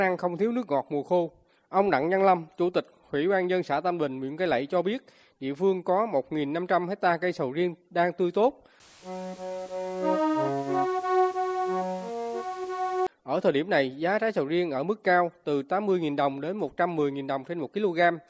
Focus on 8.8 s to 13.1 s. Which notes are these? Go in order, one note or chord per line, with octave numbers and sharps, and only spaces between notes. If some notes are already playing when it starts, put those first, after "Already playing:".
F#3
F#3
F#3
D#4
C#3
F#4
F#4
F#4
F#3
A#3
F#4
F#4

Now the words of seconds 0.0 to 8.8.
năng không thiếu nước ngọt mùa khô. Ông Đặng Văn Lâm, Chủ tịch Ủy ban dân xã Tam Bình, huyện Cái Lậy cho biết, địa phương có 1.500 hecta cây sầu riêng đang tươi tốt,